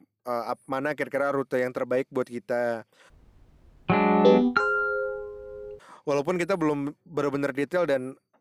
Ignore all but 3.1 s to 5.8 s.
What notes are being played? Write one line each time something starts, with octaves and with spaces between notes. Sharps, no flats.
F#3 G#3 D4
B3 G4
G#4 C5 F6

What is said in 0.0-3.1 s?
ap- mana kira-kira rute yang terbaik buat kita.